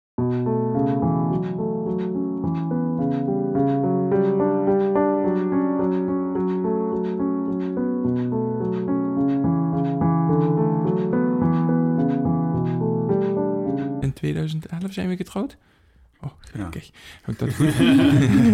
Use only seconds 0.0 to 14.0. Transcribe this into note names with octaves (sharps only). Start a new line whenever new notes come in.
B2
A3
C#3
E3
F#3
A3
F#3
C#4
E3
B3
C#3
G3
C#3
F#3
G3
D4
G3
D4
F#3
C#4
F#3
C#4
F#3
A3
F#3
C#4
F#3
B3
B2
A3
F#3
C#4
C#3
E3
C#3
E3
D3
A3
F#3
B3
E3
B3
C#3
E3
B2
A3
G3
D4
C#3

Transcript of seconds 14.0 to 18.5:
in 2011 zijn we getrouwd. Oh, gelukkig. Dat dat net,